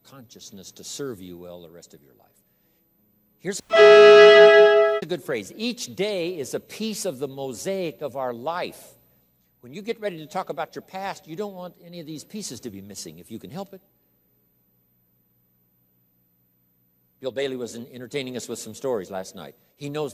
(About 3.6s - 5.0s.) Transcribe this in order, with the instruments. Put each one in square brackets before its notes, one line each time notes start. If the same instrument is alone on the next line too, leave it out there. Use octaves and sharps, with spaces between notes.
[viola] G#4 E5